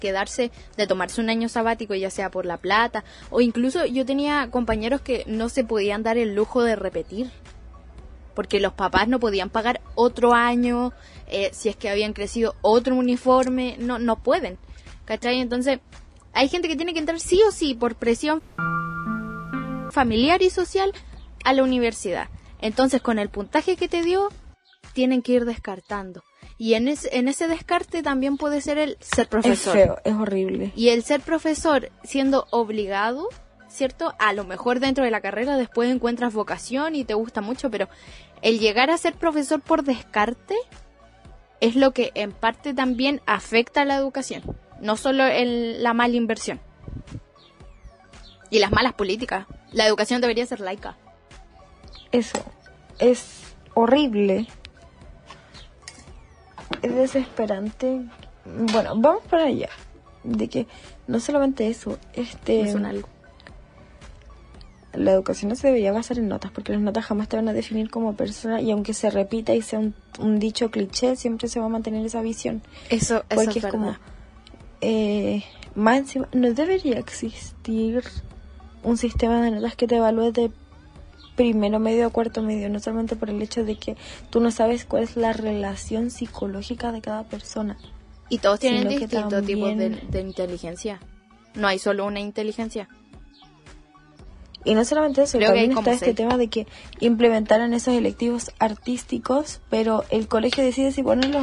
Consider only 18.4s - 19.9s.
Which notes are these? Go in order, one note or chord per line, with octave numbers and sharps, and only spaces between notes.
E3 D6 F6
A3
C4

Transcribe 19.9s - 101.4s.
familiar y social a la universidad. Entonces, con el puntaje que te dio, tienen que ir descartando. Y en ese, en ese descarte también puede ser el ser profesor. Es feo, es horrible. Y el ser profesor siendo obligado, ¿cierto? A lo mejor dentro de la carrera después encuentras vocación y te gusta mucho, pero el llegar a ser profesor por descarte es lo que en parte también afecta a la educación, no solo el- la mala inversión. Y las malas políticas. La educación debería ser laica. Eso es horrible. Es desesperante. Bueno, vamos para allá. De que no solamente eso, este Me suena algo. La educación no se debería basar en notas, porque las notas jamás te van a definir como persona y aunque se repita y sea un, un dicho cliché, siempre se va a mantener esa visión. Eso, eso Porque es es como, eh, más encima, no debería existir un sistema de notas que te evalúe de primero medio a cuarto medio, no solamente por el hecho de que tú no sabes cuál es la relación psicológica de cada persona. Y todos tienen distintos tipos de inteligencia. No hay solo una inteligencia. Y no solamente eso, Creo también está este seis. tema de que implementaron esos electivos artísticos, pero el colegio decide si ponerlos